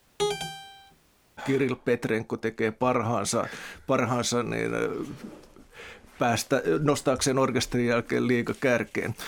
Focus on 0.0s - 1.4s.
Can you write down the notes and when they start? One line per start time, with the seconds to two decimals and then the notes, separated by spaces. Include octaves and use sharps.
0.20 G#4
0.31 G5
0.41 G5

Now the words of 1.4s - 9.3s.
Kirill Petrenko tekee parhaansa, parhaansa niin päästä nostaakseen orkesterin jälkeen liiga kärkeen.